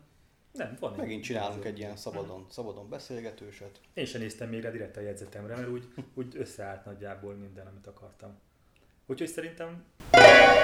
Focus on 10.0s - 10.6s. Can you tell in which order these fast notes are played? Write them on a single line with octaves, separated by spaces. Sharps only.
F5 B4 G5 D#5 C#5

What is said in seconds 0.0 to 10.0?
Mm. Nem, van Megint csinálunk egy ilyen szabadon, hmm. szabadon beszélgetőset. Én sem néztem még rá direkt a jegyzetemre, mert úgy, úgy összeállt nagyjából minden, amit akartam. Úgyhogy szerintem